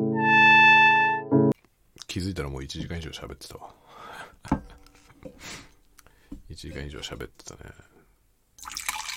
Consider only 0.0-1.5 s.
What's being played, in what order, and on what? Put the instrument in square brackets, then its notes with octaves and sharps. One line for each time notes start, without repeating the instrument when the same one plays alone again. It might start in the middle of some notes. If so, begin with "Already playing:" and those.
Already playing: [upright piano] A2 C#3
[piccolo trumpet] A5
[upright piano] A2 C#3